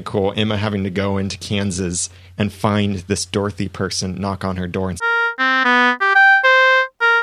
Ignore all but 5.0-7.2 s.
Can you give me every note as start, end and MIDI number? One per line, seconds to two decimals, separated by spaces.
5.02 5.29 70
5.39 5.63 60
5.65 5.91 59
6.01 6.12 67
6.16 6.38 79
6.44 6.82 72
7.01 7.20 70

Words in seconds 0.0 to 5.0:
of cool. Emma having to go into Kansas and find this Dorothy person, knock on her door, and